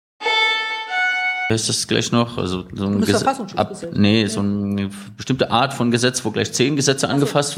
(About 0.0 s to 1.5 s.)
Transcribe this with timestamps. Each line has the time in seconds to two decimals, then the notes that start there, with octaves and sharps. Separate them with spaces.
0.21 A4
0.89 F#5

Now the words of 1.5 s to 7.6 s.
heißt das gleich noch? Also so ein Gesetz, ab, nee, so eine bestimmte Art von Gesetz, wo gleich zehn Gesetze angefasst